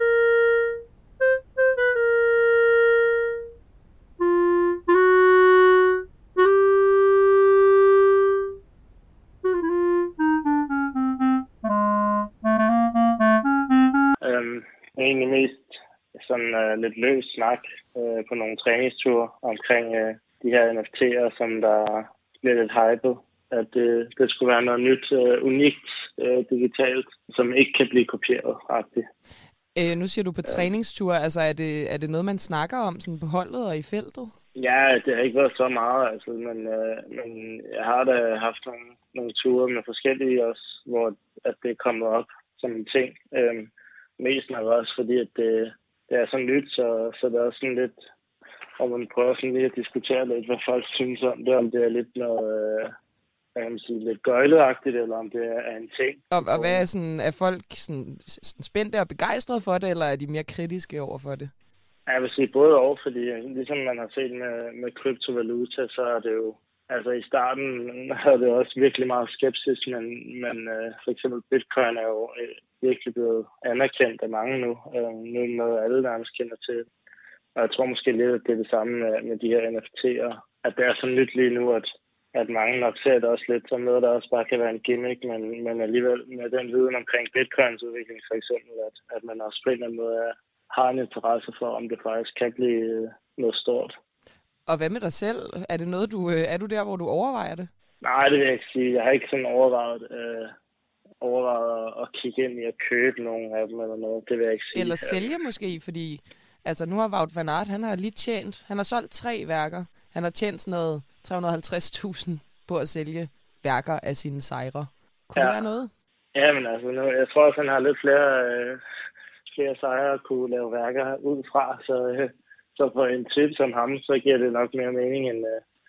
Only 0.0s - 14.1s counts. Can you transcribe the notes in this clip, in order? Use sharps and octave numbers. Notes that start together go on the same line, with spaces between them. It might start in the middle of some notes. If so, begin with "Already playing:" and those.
Already playing: A#4
C5
C5
B4
A#4
F4
F4
F#4
F#4
G4
F#4
F4
E4
F4
D#4
D4
C#4
C4
C4
A3
G#3
A3
A3
A#3
A#3
A3
C#4
C4
C#4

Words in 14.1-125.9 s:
Øhm, det er egentlig mest sådan uh, lidt løs snak uh, på nogle træningsture omkring uh, de her NFT'er, som der bliver lidt hypet. At det, det skulle være noget nyt, uh, unikt uh, digitalt, som ikke kan blive kopieret. -agtigt. Øh, nu siger du på træningstur, altså er det, er det noget, man snakker om sådan på holdet og i feltet? Ja, det har ikke været så meget, altså, men, øh, men jeg har da haft nogle, nogle ture med forskellige også, hvor at det er kommet op som en ting. Øh, mest nok også, fordi at det, det er sådan nyt, så, så det er også sådan lidt, og man prøver sådan lige at diskutere lidt, hvad folk synes om det, om det er lidt noget, øh, hvad kan man sige, lidt gøjleagtigt, eller om det er en ting. Og, og hvad er, sådan, er folk sådan, sådan spændte og begejstrede for det, eller er de mere kritiske over for det? Jeg vil sige både og, fordi ligesom man har set med, med kryptovaluta, så er det jo Altså i starten havde det også virkelig meget skepsis, men, men øh, for eksempel bitcoin er jo øh, virkelig blevet anerkendt af mange nu. Øh, nu er noget alle nærmest kender til. Og jeg tror måske lidt, at det er det samme med, med de her NFT'er. At det er så nyt lige nu, at, at mange nok ser det også lidt som noget, der også bare kan være en gimmick, men, men alligevel med den viden omkring bitcoins udvikling for eksempel, at, at man også på en eller anden måde har en interesse for, om det faktisk kan blive noget stort. Og hvad med dig selv? Er det noget, du, øh, er du der, hvor du overvejer det? Nej, det vil jeg ikke sige. Jeg har ikke sådan overvejet, øh, overvejet at kigge ind i at købe nogle af dem eller noget. Det vil jeg ikke sige. Eller sælge måske, fordi altså, nu har Wout van Aert, han har lige tjent, han har solgt tre værker. Han har tjent sådan noget 350.000 på at sælge værker af sine sejre. Kunne ja. det være noget? Ja, men altså, nu, jeg tror også, han har lidt flere, øh, flere sejre at kunne lave værker ud fra, så øh, så for en type som ham, så giver det nok mere mening end, uh,